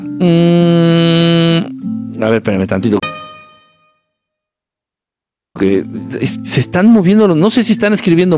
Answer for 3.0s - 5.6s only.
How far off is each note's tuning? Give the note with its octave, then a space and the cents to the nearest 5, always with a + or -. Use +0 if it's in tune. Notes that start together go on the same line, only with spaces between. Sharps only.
D#5 -15